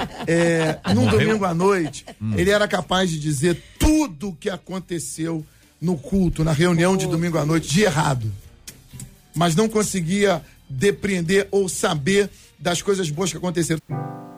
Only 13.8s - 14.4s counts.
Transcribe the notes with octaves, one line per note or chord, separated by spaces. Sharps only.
B2 D3 F3 B3 D4 G4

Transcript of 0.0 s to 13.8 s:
é, num Morreu? domingo à noite, ele era capaz de dizer tudo o que aconteceu no culto, na reunião de domingo à noite, de errado. Mas não conseguia depreender ou saber das coisas boas que aconteceram.